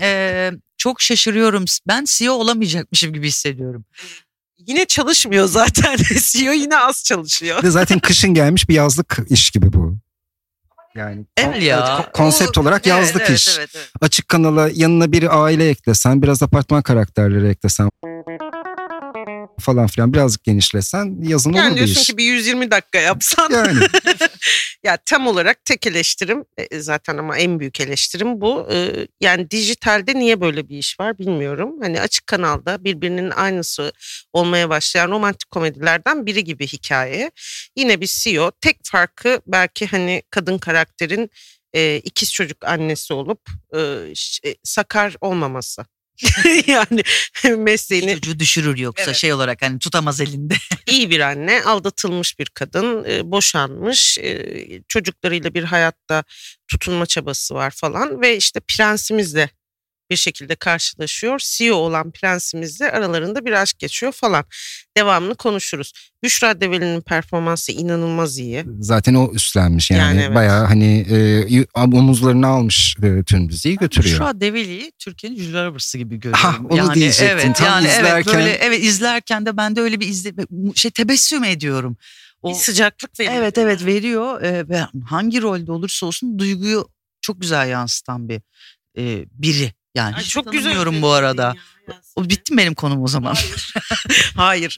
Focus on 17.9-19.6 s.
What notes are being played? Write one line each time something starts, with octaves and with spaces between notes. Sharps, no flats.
E3
E3
D#4
E4
F#4
F#4
E4
C#4
A3
G#3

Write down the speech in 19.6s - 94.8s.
falan filan birazcık genişlesen yazın Yani olur bir diyorsun iş. ki bir 120 dakika yapsan. Yani ya tam olarak tek eleştirim e, zaten ama en büyük eleştirim bu. E, Yani dijitalde niye böyle bir iş var bilmiyorum. Hani açık kanalda birbirinin aynısı olmaya başlayan romantik komedilerden biri gibi hikaye. Yine bir CEO. Tek farkı belki hani kadın karakterin e, ikiz çocuk annesi olup e, sakar olmaması. yani mesleğini Çocuğu düşürür yoksa Evet. şey olarak hani tutamaz elinde. iyi bir anne, aldatılmış bir kadın, boşanmış, çocuklarıyla bir hayatta tutunma çabası var falan ve işte prensimizle bir şekilde karşılaşıyor. CEO olan prensimizle aralarında bir aşk geçiyor falan. Devamlı konuşuruz. Büşra Develi'nin performansı inanılmaz iyi. zaten o üstlenmiş yani, Yani evet. bayağı hani e, omuzlarını almış e, tüm diziyi götürüyor. Şu an Develi'yi Türkiye'nin Julia Roberts'ı gibi görüyorum. Ha, onu diyecektim. Evet, Tam yani evet, izlerken- böyle, evet izlerken de ben de öyle bir izle, şey tebessüm ediyorum. O, Bir sıcaklık veriyor. evet evet veriyor e, ve hangi rolde olursa olsun duyguyu çok güzel yansıtan bir e, biri. Yani Ay, hiç çok güzel. bu arada. O bitti mi benim konum o zaman? Hayır,